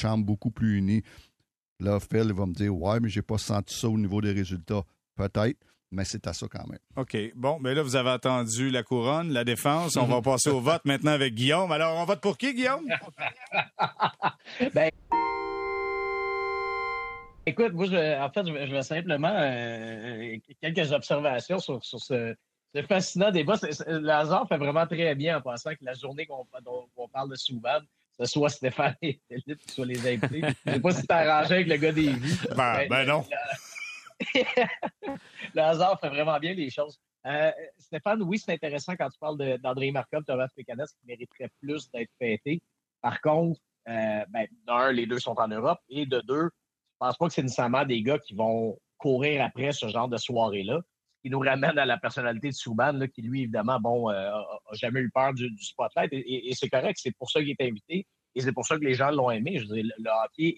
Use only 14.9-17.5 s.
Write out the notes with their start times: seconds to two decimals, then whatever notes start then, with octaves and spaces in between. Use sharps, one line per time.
15.12 E4 G4 A#4 G5 A#5 C6